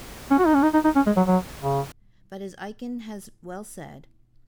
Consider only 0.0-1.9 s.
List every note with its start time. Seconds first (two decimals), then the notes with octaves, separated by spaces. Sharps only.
0.31 C#4
0.39 F#4
0.46 D#4
0.55 C#4
0.63 D#4
0.74 D#4
0.85 D#4
0.96 C#4
1.07 G#3
1.17 F#3
1.27 F#3
1.61 C#3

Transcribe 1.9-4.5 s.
But as Eucken has well said,